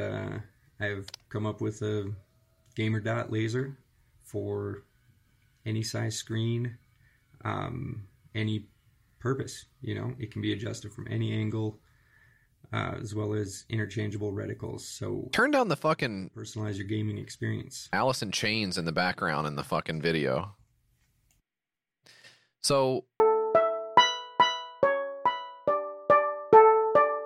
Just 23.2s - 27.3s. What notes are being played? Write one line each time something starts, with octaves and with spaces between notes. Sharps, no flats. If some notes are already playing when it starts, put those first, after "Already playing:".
Already playing: A4
E5
B5
B5
C#5
B5
D5
D5
A4
D5